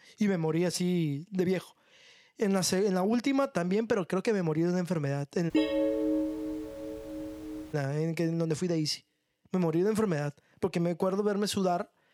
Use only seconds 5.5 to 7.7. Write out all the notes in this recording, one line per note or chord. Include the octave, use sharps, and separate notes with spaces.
D#4 A4 C#5